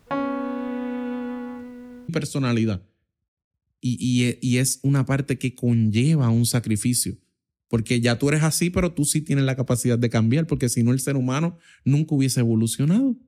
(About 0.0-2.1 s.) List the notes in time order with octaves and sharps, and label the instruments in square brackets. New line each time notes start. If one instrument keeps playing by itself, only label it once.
[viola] B3 [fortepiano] C#4